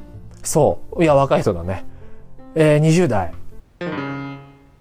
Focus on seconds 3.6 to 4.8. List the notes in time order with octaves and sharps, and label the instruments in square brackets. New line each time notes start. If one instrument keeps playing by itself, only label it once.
[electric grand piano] F3
D#3
G2
C#3